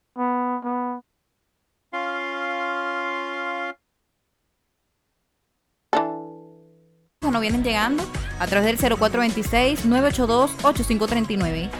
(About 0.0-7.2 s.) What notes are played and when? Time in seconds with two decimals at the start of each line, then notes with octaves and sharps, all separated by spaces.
0.17 B3
0.64 B3
1.93 C#4 F4 F5 C6
5.93 E3 D4 A4